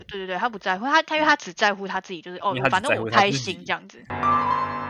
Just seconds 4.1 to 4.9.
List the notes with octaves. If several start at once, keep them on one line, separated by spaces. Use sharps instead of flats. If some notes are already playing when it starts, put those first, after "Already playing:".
Already playing: G1 F#2 F#3 B3
D6
C6
B5
C6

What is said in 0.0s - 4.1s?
对对对，他不在乎，他他因为他只在乎他自己，就是哦反正我开心这样子。